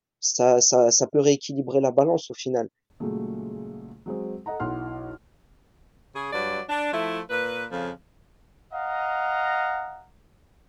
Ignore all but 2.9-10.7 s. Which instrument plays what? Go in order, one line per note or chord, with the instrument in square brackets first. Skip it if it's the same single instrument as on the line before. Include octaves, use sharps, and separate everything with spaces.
[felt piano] A#2 C#3 F#3 G#3 A3
F#3 G#3 C4
A4 D#5 F#5 A#5
B1 E4 F#5 C6 F6
[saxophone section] C#3 G#4
G2 F#3 D5
D4
F3 A3 E4
A#2 B4
F2 C#3 F3
[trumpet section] D#5 F5 F#5 A#5